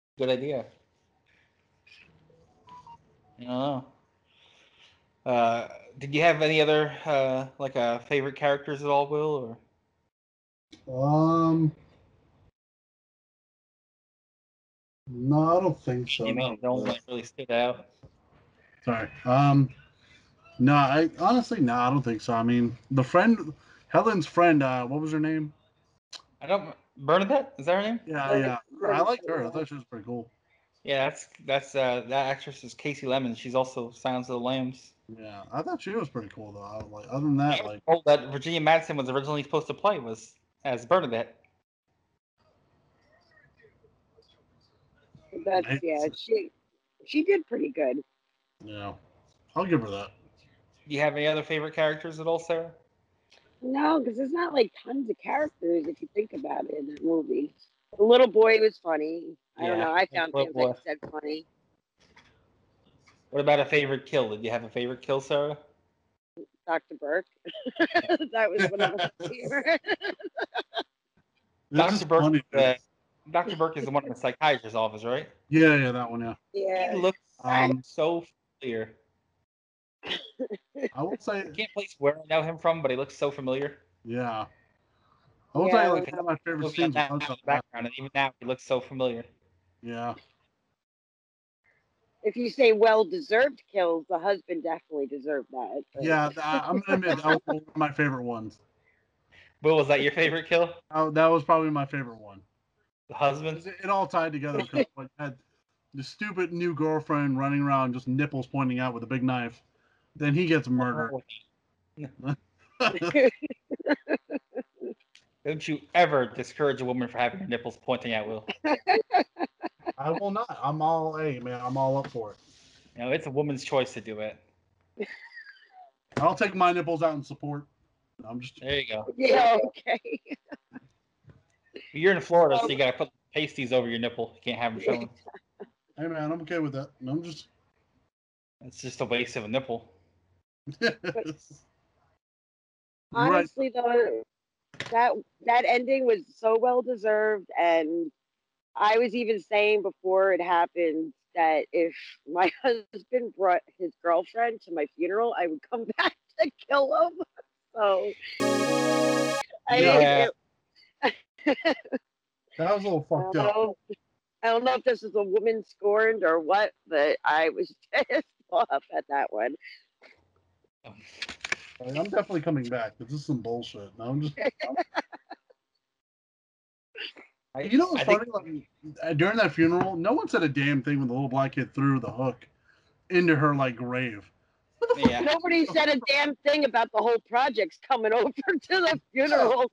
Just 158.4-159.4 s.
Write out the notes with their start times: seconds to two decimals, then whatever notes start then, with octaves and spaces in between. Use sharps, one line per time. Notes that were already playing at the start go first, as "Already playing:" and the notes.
Already playing: B2 G#3 C#4 C#5 D#5 G#5
158.65 C#3 B3 D#4